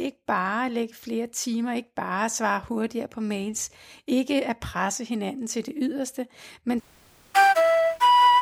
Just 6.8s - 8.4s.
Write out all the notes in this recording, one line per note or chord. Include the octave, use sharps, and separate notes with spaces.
G5
E5
B5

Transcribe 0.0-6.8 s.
ikke bare at lægge flere timer, ikke bare at svare hurtigere på mails, ikke at presse hinanden til det yderste, men